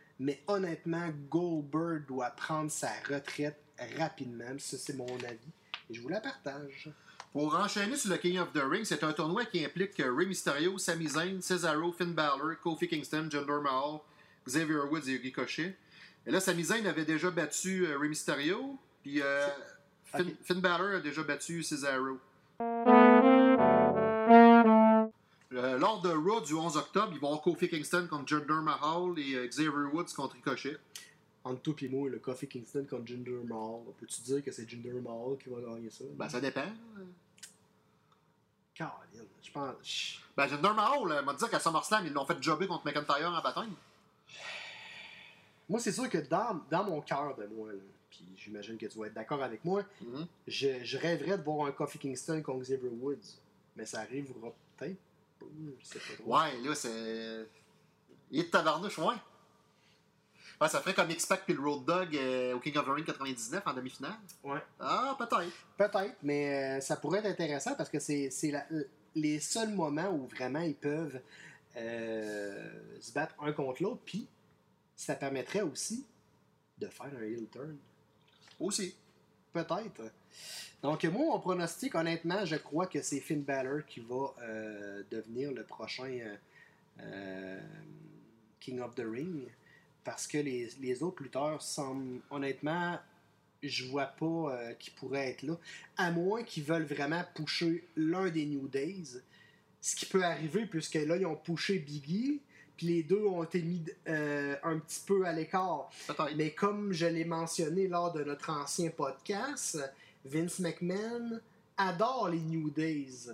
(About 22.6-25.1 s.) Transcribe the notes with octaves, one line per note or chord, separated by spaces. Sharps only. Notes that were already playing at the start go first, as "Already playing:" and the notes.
Already playing: A#3
A3 B3
A#3 C4
G2 D3 F#3 A3 B3
A3
A#3
A3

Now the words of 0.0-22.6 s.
mais honnêtement, Goldberg doit prendre sa retraite rapidement. Ça, c'est mon avis. Et je vous la partage. Pour enchaîner sur le King of the Ring, c'est un tournoi qui implique Rey Mysterio, Sami Zayn, Cesaro, Finn Balor, Kofi Kingston, Jinder Mahal, Xavier Woods et Ricochet. Et là, Sami Zayn avait déjà battu euh, Rey Mysterio, puis euh, Finn, Balor a déjà battu Cesaro.